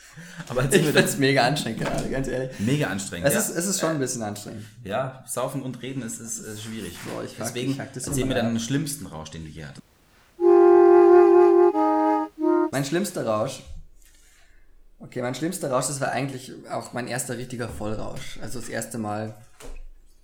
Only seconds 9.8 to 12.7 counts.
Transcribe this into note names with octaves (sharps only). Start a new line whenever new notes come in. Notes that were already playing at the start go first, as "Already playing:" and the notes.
F4 G4 G#5
D#4 G#4
D#4 F4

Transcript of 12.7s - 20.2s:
Mein schlimmster Rausch. Okay, mein schlimmster Rausch, das war eigentlich auch mein erster richtiger Vollrausch. Also das erste Mal.